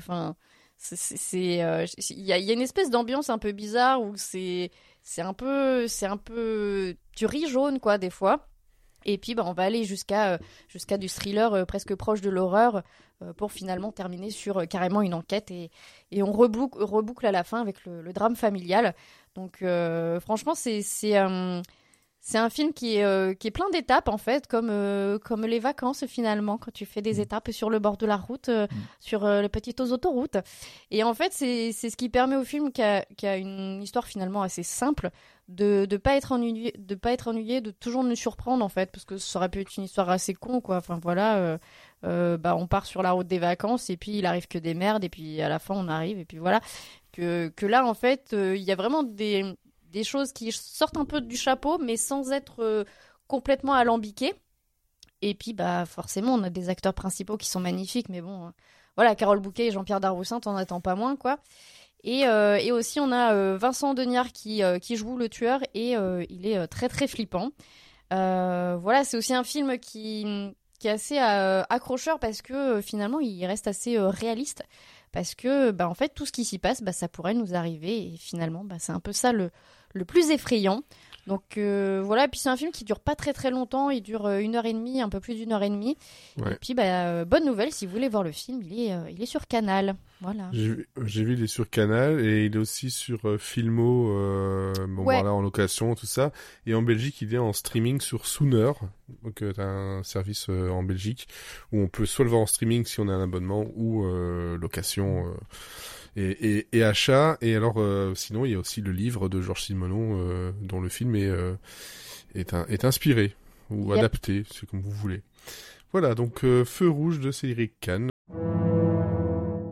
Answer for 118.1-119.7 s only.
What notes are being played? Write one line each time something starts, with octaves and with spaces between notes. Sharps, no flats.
F2 G#2 E3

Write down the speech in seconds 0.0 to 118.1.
Enfin, euh, il y a, une espèce d'ambiance un peu bizarre où c'est, c'est un peu, c'est un peu, tu ris jaune quoi des fois. Et puis bah, on va aller jusqu'à euh, jusqu'à du thriller euh, presque proche de l'horreur pour finalement terminer sur carrément une enquête et, et on reboucle, reboucle à la fin avec le, drame familial. Donc franchement c'est c'est un film qui est euh, qui est plein d'étapes en fait comme euh, comme les vacances finalement quand tu fais des étapes sur le bord de la route euh, sur euh, les petites autoroutes. Et en fait c'est ce qui permet au film qui a, une histoire finalement assez simple de de pas être ennuyé de pas être ennuyé de toujours nous surprendre en fait parce que ça aurait pu être une histoire assez con quoi. Enfin voilà bah on part sur la route des vacances et puis il arrive que des merdes et puis à la fin on arrive et puis voilà. Que que là en fait il y a vraiment des des choses qui sortent un peu du chapeau mais sans être euh, complètement alambiquées et puis bah forcément on a des acteurs principaux qui sont magnifiques mais bon euh, voilà Carole Bouquet et Jean-Pierre Darroussin t'en attends pas moins quoi et, euh, et aussi, on a Vincent Deniard qui, qui joue le tueur et il est très très flippant. Voilà, c'est aussi un film qui, qui est assez accrocheur parce que finalement, il reste assez réaliste. Parce que, bah, en fait, tout ce qui s'y passe, bah, ça pourrait nous arriver. Et finalement, bah, c'est un peu ça le, le plus effrayant. Donc euh, voilà, et puis c'est un film qui dure pas très très longtemps, il dure euh, une heure et demie, un peu plus d'une heure et demie. Ouais. Et puis bah, euh, bonne nouvelle, si vous voulez voir le film, il est, euh, il est sur Canal. Voilà. J'ai vu- il est sur Canal et il est aussi sur euh, Filmo, bon, Ouais. voilà, en location, tout ça. Et en Belgique, il est en streaming sur Sooner, donc t'as un service en Belgique où on peut soit le voir en streaming si on a un abonnement ou location et, et, et achat. Et alors, euh, sinon, il y a aussi le livre de Georges Simenon euh, dont le film est euh, est, un- est inspiré ou Yep. adapté, c'est comme vous voulez. Voilà, donc euh, Feu rouge de Cédric Kahn.